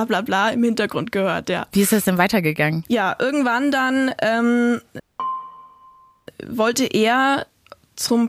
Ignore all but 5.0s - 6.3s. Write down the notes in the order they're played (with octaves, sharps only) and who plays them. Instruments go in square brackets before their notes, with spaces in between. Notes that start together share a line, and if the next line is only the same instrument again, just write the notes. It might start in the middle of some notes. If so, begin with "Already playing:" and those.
[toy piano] C6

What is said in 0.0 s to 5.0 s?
bla bla im Hintergrund gehört, ja. Wie ist das denn weitergegangen? Ja, irgendwann dann ähm,